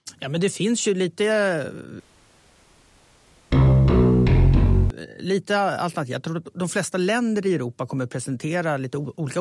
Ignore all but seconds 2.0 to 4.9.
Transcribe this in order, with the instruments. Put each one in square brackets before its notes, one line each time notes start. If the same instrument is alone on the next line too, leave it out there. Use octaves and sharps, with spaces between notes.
[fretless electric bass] C2
B1
F1
F#1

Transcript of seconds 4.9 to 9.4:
lite alternativ. Jag tror att de flesta länder i Europa kommer att presentera lite olika